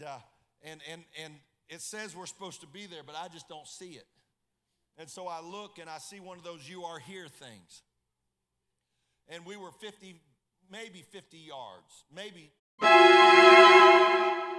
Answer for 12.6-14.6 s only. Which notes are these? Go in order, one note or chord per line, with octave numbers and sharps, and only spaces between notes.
F4 F#4 E5 G#5 C6